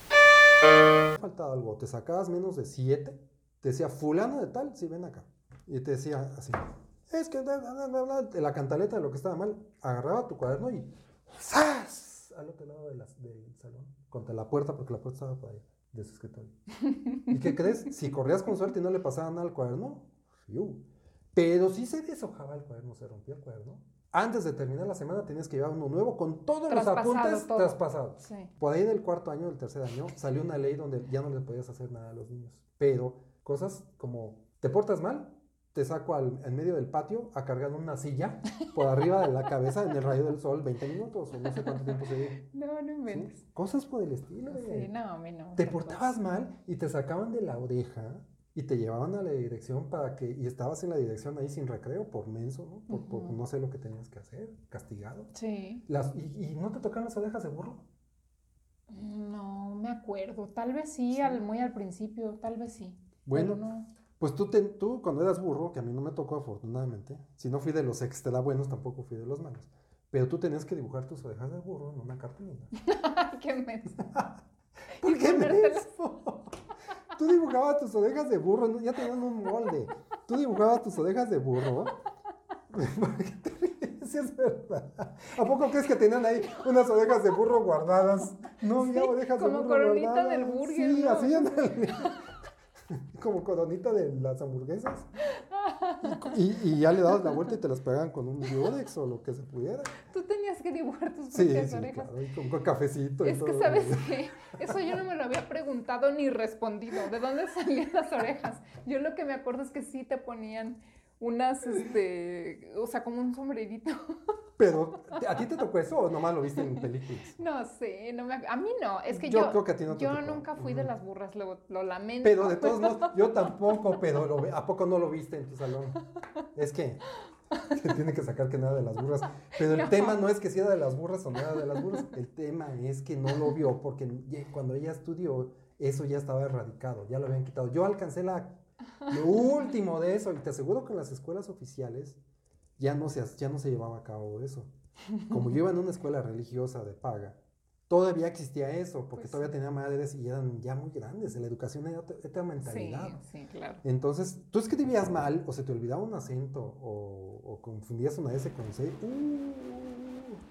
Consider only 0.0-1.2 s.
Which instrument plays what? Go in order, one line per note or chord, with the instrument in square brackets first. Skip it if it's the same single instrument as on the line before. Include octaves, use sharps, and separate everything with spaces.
[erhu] D5
[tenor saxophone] D#3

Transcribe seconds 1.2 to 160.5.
faltado algo, o te sacabas menos de 7, te decía, fulano de tal, sí, ven acá. Y te decía así, es que bla, bla, bla, bla, bla", la cantaleta de lo que estaba mal, agarraba tu cuaderno y ¡zas! Al otro lado de las- del salón, contra la puerta, porque la puerta estaba por ahí, de su escritorio. ¿Y qué crees? Si corrías con suerte y no le pasaba nada al cuaderno, ¡fiu! Pero si se deshojaba el cuaderno, se rompía el cuaderno. Antes de terminar la semana tenías que llevar uno nuevo con todos los apuntes todo. traspasados. Sí. Por ahí del cuarto año, del tercer año, salió una ley donde ya no le podías hacer nada a los niños. Pero cosas como, te portas mal, te saco al, en medio del patio a cargar una silla por arriba de la cabeza en el rayo del sol 20 minutos o no sé cuánto tiempo se dio. No, no ¿sí? inventes. Cosas por el estilo. Sí, no, a mí no. Te portabas mal y te sacaban de la oreja y te llevaban a la dirección para que, y estabas en la dirección ahí sin recreo por menso, ¿no? Por, por no sé lo que tenías que hacer, castigado. Sí. Las, y, y no te tocaban las orejas de burro? No me acuerdo. Tal vez sí, Al, muy al principio, tal vez sí. Bueno. No. Pues tú, te- tú cuando eras burro, que a mí no me tocó afortunadamente, si no fui de los extra buenos, tampoco fui de los malos, pero tú tenías que dibujar tus orejas de burro en una cartulina. Qué menso. ¿Por qué menso? Tú dibujabas tus orejas de burro, ya tenían un molde. Tú dibujabas tus orejas de burro. ¿Por qué te ríes? Sí, es verdad. ¿A poco crees que tenían ahí unas orejas de burro guardadas? No había Sí, orejas de como burro coronita guardadas. del burger, Sí, ¿no? así ándale. Como coronita de las hamburguesas. Y, ya le dabas la vuelta y te las pegaban con un diodex o lo que se pudiera. Tú tenías que dibujar tus propias sí, orejas. claro, y con, con cafecito y Es que sabes que eso yo no me lo había preguntado ni respondido. ¿De dónde salían las orejas? Yo lo que me acuerdo es que sí te ponían unas, este, o sea, como un sombrerito. Pero, ¿a ti te tocó eso o nomás lo viste en películas? No sé, no me, a mí no. Es que Yo yo, creo que a ti no te yo tocó. nunca fui de las burras, lo, lo lamento. Pero de todos modos, yo tampoco, pero lo ¿a poco no lo viste en tu salón? Es que se tiene que sacar que nada de las burras. Pero el No. tema no es que si era de las burras o era de las burras. El tema es que no lo vio porque cuando ella estudió, eso ya estaba erradicado, ya lo habían quitado. Yo alcancé la, lo último de eso y te aseguro que en las escuelas oficiales ya no se, ya no se llevaba a cabo eso. Como yo iba en una escuela religiosa de paga, todavía existía eso, porque Pues todavía tenía madres y eran ya muy grandes. La educación era otra, otra Sí, mentalidad. sí, claro. Entonces, tú escribías mal, o se te olvidaba un acento, o, o confundías una S con C. uh,